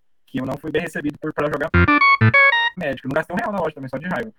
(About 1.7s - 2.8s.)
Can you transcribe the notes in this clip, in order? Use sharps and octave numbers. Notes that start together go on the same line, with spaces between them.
F2
D4
C#6
A2
C#5
A#5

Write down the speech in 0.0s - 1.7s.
que eu não fui bem recebido por, pra jogar.